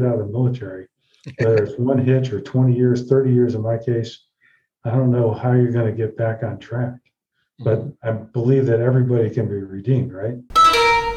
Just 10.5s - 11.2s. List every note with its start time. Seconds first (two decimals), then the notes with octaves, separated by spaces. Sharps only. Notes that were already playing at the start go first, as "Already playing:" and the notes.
10.56 E5
10.64 E4
10.73 A#4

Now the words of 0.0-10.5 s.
out of the military, whether it's one hitch or 20 years, 30 years in my case, I don't know how you're going to get back on track. But I believe that everybody can be redeemed, right?